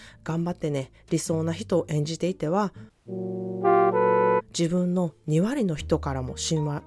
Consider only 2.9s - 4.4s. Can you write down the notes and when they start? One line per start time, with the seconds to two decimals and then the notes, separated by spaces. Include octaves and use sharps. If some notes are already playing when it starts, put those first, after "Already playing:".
3.07 A#2 F#3
3.64 F4 G4
3.93 A4 B4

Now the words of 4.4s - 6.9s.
自分の2割の人からも信